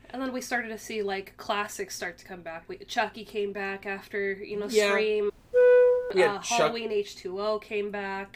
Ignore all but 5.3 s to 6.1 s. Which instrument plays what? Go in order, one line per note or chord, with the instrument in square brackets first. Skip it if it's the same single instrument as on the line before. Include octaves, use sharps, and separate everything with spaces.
[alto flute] B4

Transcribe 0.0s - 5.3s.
And then we started to see like classics start to come back. We, Chucky came back after you know Yeah, Scream.